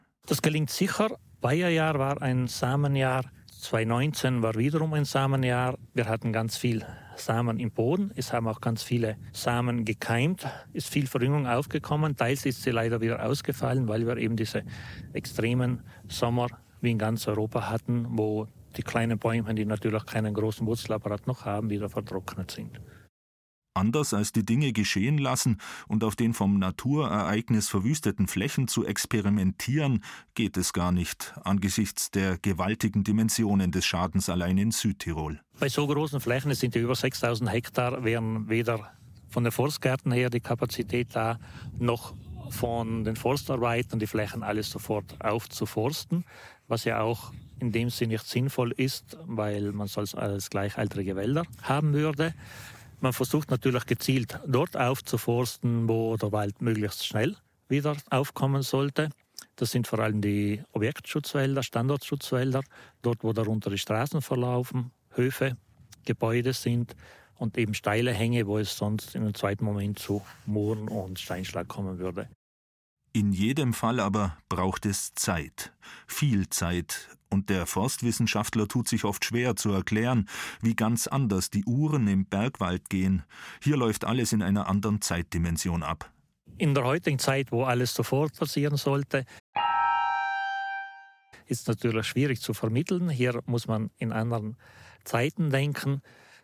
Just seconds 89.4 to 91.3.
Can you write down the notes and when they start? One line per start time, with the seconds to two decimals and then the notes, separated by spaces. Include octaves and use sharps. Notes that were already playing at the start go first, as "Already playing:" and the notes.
89.56 G5 G#5 A#5 E6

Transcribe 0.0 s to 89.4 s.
Das gelingt sicher. Bayerjahr war ein Samenjahr, 2019 war wiederum ein Samenjahr. Wir hatten ganz viel Samen im Boden. Es haben auch ganz viele Samen gekeimt, ist viel Verjüngung aufgekommen. Teils ist sie leider wieder ausgefallen, weil wir eben diese extremen Sommer wie in ganz Europa hatten, wo die kleinen Bäume, die natürlich keinen großen Wurzelapparat noch haben, wieder vertrocknet sind. Anders als die Dinge geschehen lassen und auf den vom Naturereignis verwüsteten Flächen zu experimentieren, geht es gar nicht angesichts der gewaltigen Dimensionen des Schadens allein in Südtirol. Bei so großen Flächen, es sind ja über 6000 Hektar, wären weder von den Forstgärten her die Kapazität da, noch von den Forstarbeitern die Flächen alles sofort aufzuforsten, was ja auch in dem Sinne nicht sinnvoll ist, weil man es als gleichaltrige Wälder haben würde. Man versucht natürlich gezielt dort aufzuforsten, wo der Wald möglichst schnell wieder aufkommen sollte. Das sind vor allem die Objektschutzwälder, Standortschutzwälder, dort wo darunter die Straßen verlaufen, Höfe, Gebäude sind und eben steile Hänge, wo es sonst in einem zweiten Moment zu Mooren und Steinschlag kommen würde. In jedem Fall aber braucht es Zeit, viel Zeit, und der Forstwissenschaftler tut sich oft schwer zu erklären, wie ganz anders die Uhren im Bergwald gehen. Hier läuft alles in einer anderen Zeitdimension ab. In der heutigen Zeit, wo alles sofort passieren sollte,